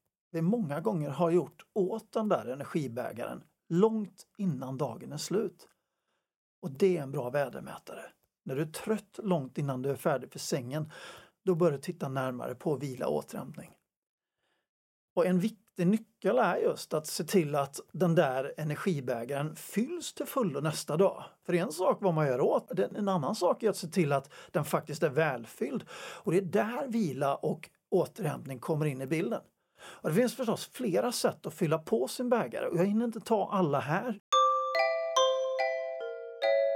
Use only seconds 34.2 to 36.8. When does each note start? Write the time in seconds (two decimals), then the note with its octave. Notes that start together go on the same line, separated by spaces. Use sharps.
34.32 C5 D6
34.75 E5 G5
35.16 C5 C6
35.59 E5 G5
36.01 A#4
36.42 C#5 E5 G5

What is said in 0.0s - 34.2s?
vi många gånger har gjort åt den där energibägaren långt innan dagen är slut. Och det är en bra vädermätare. När du är trött långt innan du är färdig för sängen, då bör du titta närmare på vila och återhämtning. Och en viktig nyckel är just att se till att den där energibägaren fylls till fullo nästa dag. För en sak vad man gör åt, en annan sak är att se till att den faktiskt är välfylld. Och det är där vila och återhämtning kommer in i bilden. Och det finns förstås flera sätt att fylla på sin bägare och jag hinner inte ta alla här.